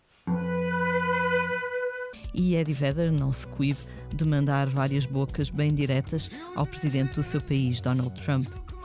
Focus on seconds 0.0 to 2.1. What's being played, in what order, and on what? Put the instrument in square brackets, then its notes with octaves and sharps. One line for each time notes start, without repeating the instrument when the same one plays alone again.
[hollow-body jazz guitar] F2 [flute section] B4